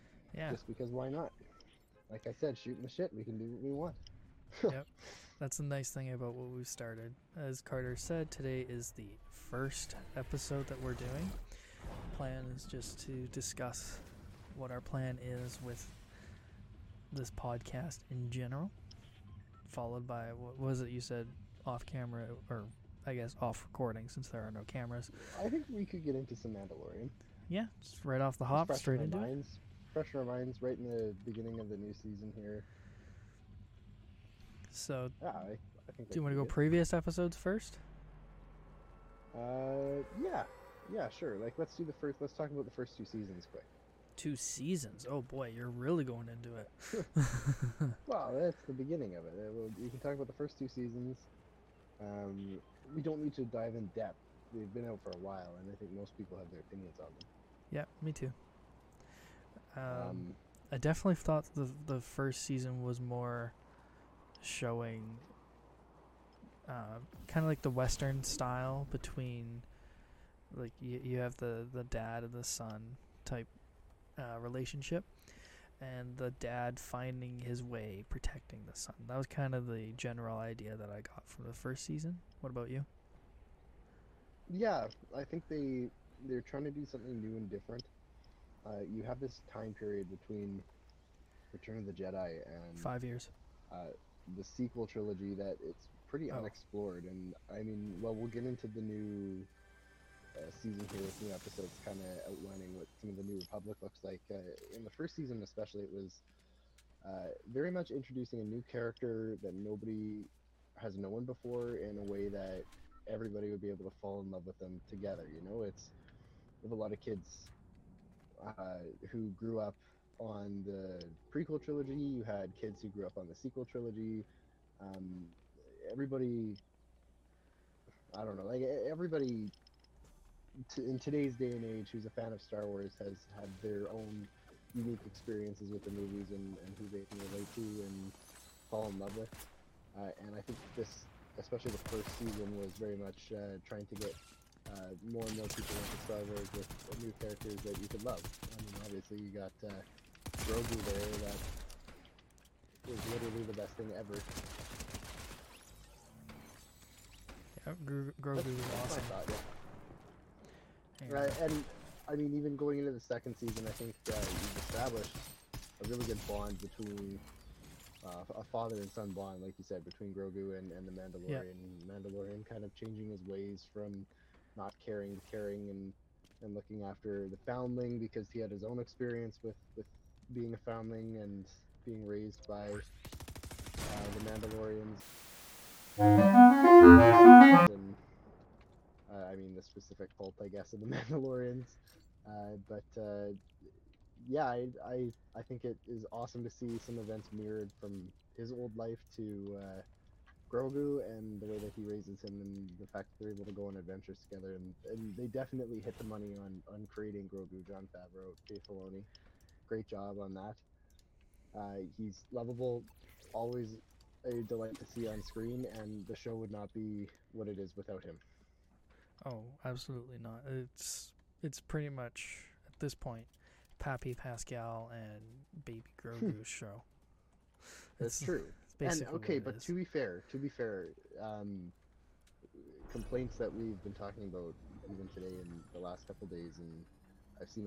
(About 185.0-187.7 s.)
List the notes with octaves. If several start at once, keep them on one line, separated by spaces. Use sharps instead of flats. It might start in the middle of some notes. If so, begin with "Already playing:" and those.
G#2
G3
B3
C#4
F4
F2
A#2
F4
B3
C#4
F3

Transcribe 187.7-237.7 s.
and uh, I mean the specific cult, I guess, of the Mandalorians. Uh, but uh, yeah, I, I I think it is awesome to see some events mirrored from his old life to uh, Grogu and the way that he raises him and the fact that they're able to go on adventures together. And, and they definitely hit the money on, on creating Grogu. Jon Favreau, Dave Filoni, great job on that. Uh, he's lovable, always a delight to see on screen, and the show would not be what it is without him. Oh, absolutely not. It's it's pretty much at this point Pappy Pascal and Baby Grogu's show. That's It's- true. It's basically and okay, but is. to be fair, to be fair, um, complaints that we've been talking about even today in the last couple days, and I've seen